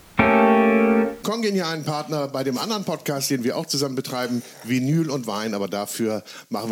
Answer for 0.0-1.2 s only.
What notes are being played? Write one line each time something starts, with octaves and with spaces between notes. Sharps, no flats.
A3 A#3 C#4 G4 A4